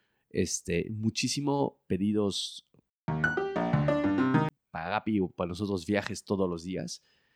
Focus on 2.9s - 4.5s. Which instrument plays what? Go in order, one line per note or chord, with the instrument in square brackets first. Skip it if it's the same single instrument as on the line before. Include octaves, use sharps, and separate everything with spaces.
[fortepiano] D#2
F#6
G4
A#1
D2
D4
G2
C3
D#3